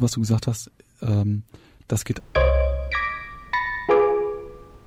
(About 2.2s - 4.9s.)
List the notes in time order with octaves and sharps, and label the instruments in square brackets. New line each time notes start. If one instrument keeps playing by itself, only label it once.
[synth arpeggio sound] C2 C5 C#5 D#5 G#6 D7
D6 G#6 A#6 B6 D7
B5 A6 A#6 C#7
F4 G#4 B4 G#5 D6